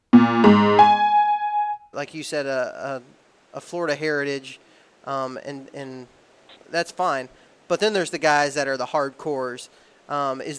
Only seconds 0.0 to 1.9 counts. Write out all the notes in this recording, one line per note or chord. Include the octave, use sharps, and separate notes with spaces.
A#2
G#2
G#5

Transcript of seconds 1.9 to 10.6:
like you said, a a, a Florida heritage, um, and and that's fine. But then there's the guys that are the hardcores. Um, is